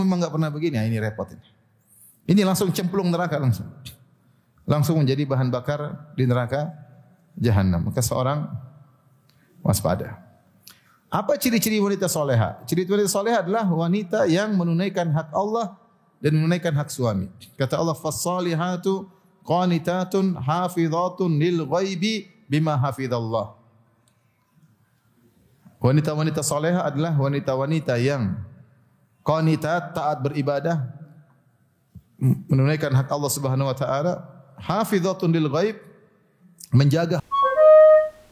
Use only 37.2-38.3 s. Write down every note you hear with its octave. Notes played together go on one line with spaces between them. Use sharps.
C#6
C5
D#5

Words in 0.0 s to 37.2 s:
memang enggak pernah begini, nah ini repot ini. Ini langsung cemplung neraka langsung. Langsung menjadi bahan bakar di neraka jahanam. Maka seorang waspada. Apa ciri-ciri wanita soleha? Ciri wanita soleha adalah wanita yang menunaikan hak Allah dan menunaikan hak suami. Kata Allah, "Fassalihatu qanitatun hafizatun lil ghaibi bima hafizallah." Wanita-wanita soleha adalah wanita-wanita yang qanitat taat beribadah menunaikan hak Allah Subhanahu wa taala, hafizatun lil ghaib menjaga